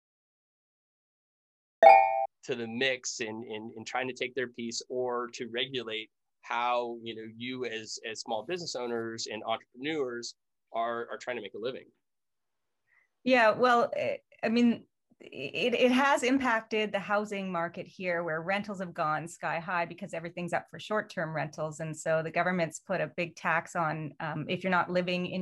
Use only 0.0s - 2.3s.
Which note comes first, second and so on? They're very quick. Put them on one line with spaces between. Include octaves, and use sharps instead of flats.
E5 G5 A5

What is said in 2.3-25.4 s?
to the mix and in, in, in trying to take their piece or to regulate how you know you as as small business owners and entrepreneurs are are trying to make a living yeah well eh, i mean it, it has impacted the housing market here where rentals have gone sky high because everything's up for short-term rentals. And so the government's put a big tax on um, if you're not living in